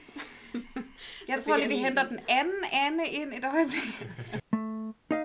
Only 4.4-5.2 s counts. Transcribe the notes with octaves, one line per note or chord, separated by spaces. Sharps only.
A3
D#4 D#5 F5